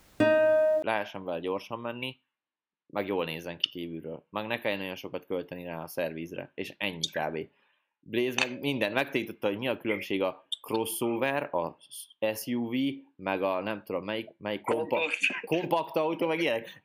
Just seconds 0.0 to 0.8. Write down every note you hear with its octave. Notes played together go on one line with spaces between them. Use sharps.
D#4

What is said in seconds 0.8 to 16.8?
lehessen vele gyorsan menni, meg jól nézzen ki kívülről. Meg ne kelljen olyan sokat költeni rá a szervízre, és ennyi kb. Blaze meg minden megtanította, hogy mi a különbség a crossover, a SUV, meg a nem tudom melyik, melyik kompakt, kompakt autó, meg ilyenek.